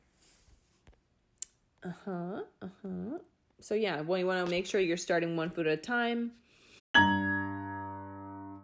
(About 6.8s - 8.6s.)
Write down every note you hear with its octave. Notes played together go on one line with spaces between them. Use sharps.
G2 A#5 G#6 F#7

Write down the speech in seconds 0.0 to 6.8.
Uh huh. Uh huh. So yeah, well, you want to make sure you're starting one food at a time.